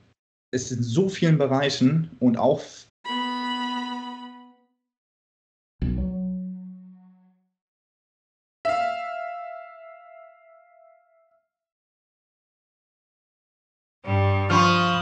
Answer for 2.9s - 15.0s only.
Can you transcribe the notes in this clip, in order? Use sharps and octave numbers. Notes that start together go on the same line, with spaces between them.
B3 B5
B1
F#3
E5 F5
G2 G3
F3 B5 C#6 D#6 F6